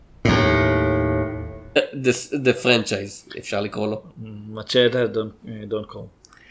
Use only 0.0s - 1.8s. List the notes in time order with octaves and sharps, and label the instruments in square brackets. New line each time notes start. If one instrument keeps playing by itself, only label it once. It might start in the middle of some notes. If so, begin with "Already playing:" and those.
[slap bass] D#2 A2